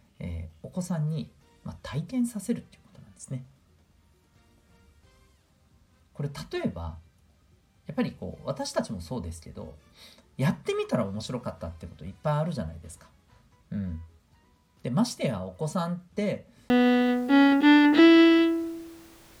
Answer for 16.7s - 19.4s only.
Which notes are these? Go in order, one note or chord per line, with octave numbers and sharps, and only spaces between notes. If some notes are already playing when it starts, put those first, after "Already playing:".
Already playing: B3
C#4
D4
E4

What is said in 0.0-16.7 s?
えー、お子さんに、まあ、体験させるっていうことなんですね。これ例えばやっぱりこう私たちもそうですけどやってみたら面白かったってこといっぱいあるじゃないですか。うん、でましてやお子さんって